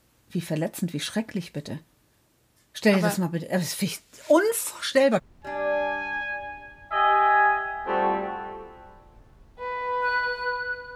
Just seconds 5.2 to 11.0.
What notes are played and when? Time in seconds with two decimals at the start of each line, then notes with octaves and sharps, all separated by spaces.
5.44 G3 D4 G#5
6.92 G4 D#5 E5 G#5
7.87 G3 A3 C4 F4 F#4
9.59 B4
10.02 F#6